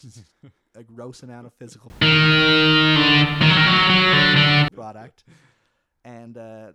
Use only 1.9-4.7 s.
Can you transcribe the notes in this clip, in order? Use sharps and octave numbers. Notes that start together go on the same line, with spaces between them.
D#3
D3
D#3
F#3
D#3
F#3
F#3
D3
D3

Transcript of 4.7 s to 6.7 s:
product, and uh,